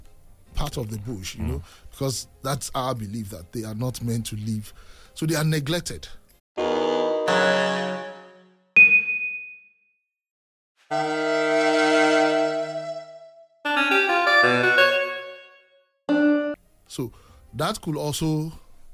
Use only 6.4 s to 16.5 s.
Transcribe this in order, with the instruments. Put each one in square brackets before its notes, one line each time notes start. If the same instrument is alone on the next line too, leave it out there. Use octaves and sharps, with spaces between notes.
[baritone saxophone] E2 [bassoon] D#4 [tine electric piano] F#4 A#4 B4
[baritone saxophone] C#3 [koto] F#3
[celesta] D#7
[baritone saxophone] D#3 [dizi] E5
[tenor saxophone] D4
C#4
G4
F4
D5
B2
F#4
C#5
[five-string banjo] D4